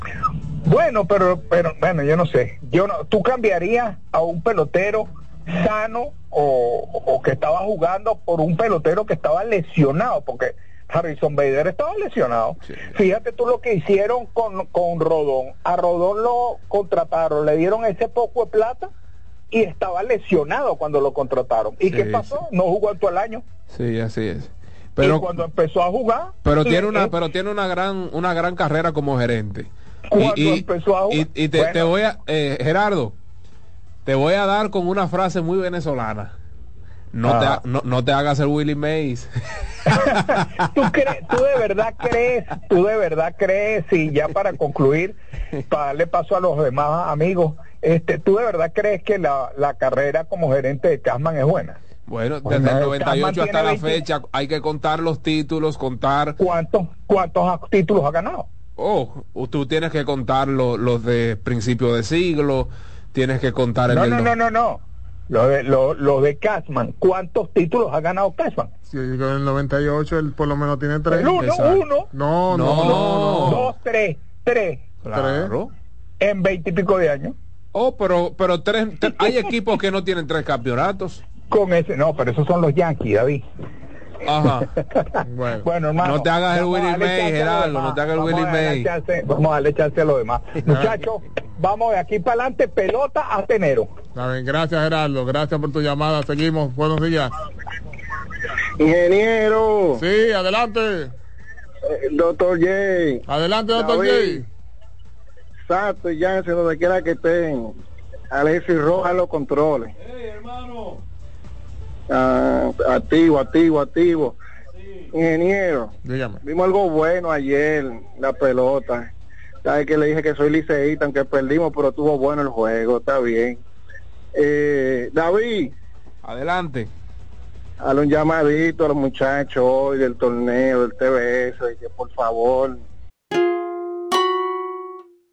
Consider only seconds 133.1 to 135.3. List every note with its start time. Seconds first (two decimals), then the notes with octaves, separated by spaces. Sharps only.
133.31 F4 G#4
134.12 F#4 B5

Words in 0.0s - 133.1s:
Bueno, pero, pero bueno, yo no sé. Yo no, ¿Tú cambiarías a un pelotero sano o, o que estaba jugando por un pelotero que estaba lesionado? Porque Harrison Bader estaba lesionado. Fíjate tú lo que hicieron con, con Rodón. A Rodón lo contrataron, le dieron ese poco de plata y estaba lesionado cuando lo contrataron. ¿Y Sí, qué pasó? No jugó en todo el año. Sí, así es. y Pero, cuando empezó a jugar... pero tiene una, pero tiene una gran, una gran carrera como gerente. Cuando y, y- empezó a jugar- y- y te, Bueno. te voy a, eh, Gerardo, te voy a dar con una frase muy venezolana. No, te, ha- no, no te hagas el Willy Mays. ¿Tú, cre- tú de verdad crees, tú de verdad crees, y ya para concluir, para darle paso a los demás amigos, este, tú de verdad crees que la, la carrera como gerente de Casman es buena? Bueno, Bueno, desde el Casman 98 hasta la 20 fecha hay que contar los títulos, contar... ¿Cuántos, cuántos títulos ha ganado? Oh, tú tienes que contar lo- los de principio de siglo, tienes que contar el no, no- no, no, no. Lo de, lo, lo de Casman, ¿cuántos títulos ha ganado Casman? Sí, con el 98 él por lo menos tiene tres. El uno, Exacto. uno. No, no, no, no. Dos, tres, tres. Claro. En veinte y pico de años. Oh, pero, pero tres, tre- hay equipos que no tienen tres campeonatos. Con ese, no, pero esos son los Yankees, David. Ajá. Bueno, hermano. No te hagas el a Willy May, a Gerardo, no te hagas el Vamos Willy a May. Vamos a darle chance a los demás. Muchachos, vamos de aquí para adelante, pelota hasta enero. Bien, gracias Gerardo, gracias por tu llamada. Seguimos, buenos días. Ingeniero. Sí, adelante. Eh, Doctor J. Adelante, doctor David. Sato y Jansen, donde quiera que estén. Alexis Rojas los controles. Ah, activo, activo, activo. Ingeniero. Dígame. Vimos algo bueno ayer, la pelota. Sabes que le dije que soy liceísta, aunque perdimos, pero estuvo bueno el juego, está bien. Eh, David. Adelante. Dale un llamadito a los muchachos hoy del torneo, del TBS, y que por favor